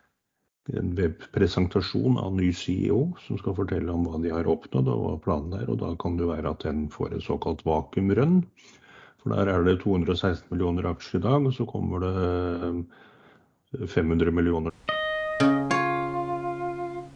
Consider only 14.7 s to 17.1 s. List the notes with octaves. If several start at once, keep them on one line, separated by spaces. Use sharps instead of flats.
D#5
C#3
F4 C#5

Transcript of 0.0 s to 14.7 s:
en webpresentasjon av ny CEO som skal fortelle om hva de har oppnådd og hva planen er. og Da kan det være at den får et såkalt vakuumrønn. For der er det 216 millioner aksjer i dag, og så kommer det 500 millioner